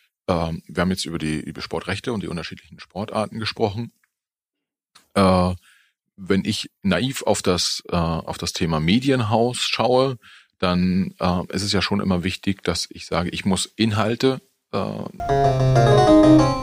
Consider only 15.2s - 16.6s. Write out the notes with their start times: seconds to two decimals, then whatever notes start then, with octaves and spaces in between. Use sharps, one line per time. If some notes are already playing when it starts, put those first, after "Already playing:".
Already playing: F5
15.29 C#3
15.44 C3
15.60 C3
15.76 A#2 F5
15.87 G#4
15.92 G#3
15.98 F#4
16.07 G#3 D#4
16.23 C3 D#4
16.39 C4 C#4